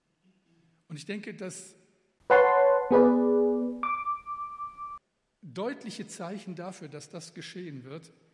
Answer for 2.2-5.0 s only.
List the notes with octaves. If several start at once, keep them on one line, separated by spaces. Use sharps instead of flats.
B4 C#5 F#5 A5 C6
B3 G#4 B4 D5
D6